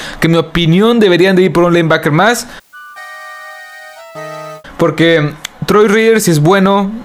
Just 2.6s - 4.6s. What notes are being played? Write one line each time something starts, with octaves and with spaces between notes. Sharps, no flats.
D6 F#6
D#5 F#5 G5 A#6
E5 A#5
D#3 A4 D#5 G5 B6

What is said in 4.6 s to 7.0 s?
Porque Troy Reader si es bueno.